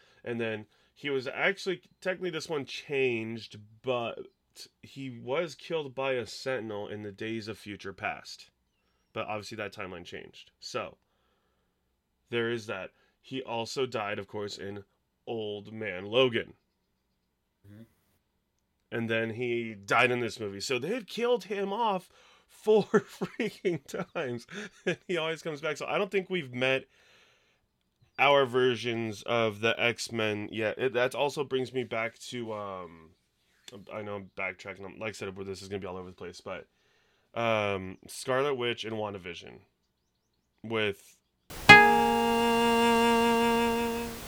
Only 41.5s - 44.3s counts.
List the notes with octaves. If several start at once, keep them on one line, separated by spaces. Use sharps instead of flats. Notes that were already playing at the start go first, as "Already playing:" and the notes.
A#3 G#4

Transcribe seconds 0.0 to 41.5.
And then he was actually technically this one changed, but he was killed by a sentinel in the days of future past. But obviously that timeline changed. So there is that. He also died, of course, in Old Man Logan. Mhm. And then he died in this movie. So they've killed him off four freaking times. And he always comes back. So I don't think we've met our versions of the X-Men yet. It, that also brings me back to um I know I'm backtracking. I'm- Like I said, this is gonna be all over the place, but um, Scarlet Witch and WandaVision with